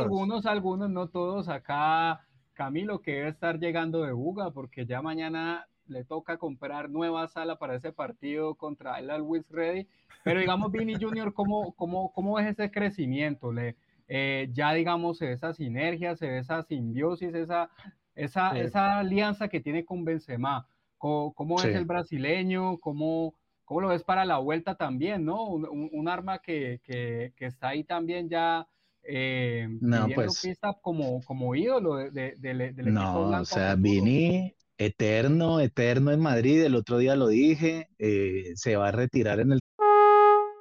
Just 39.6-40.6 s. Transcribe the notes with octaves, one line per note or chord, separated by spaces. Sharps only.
G#4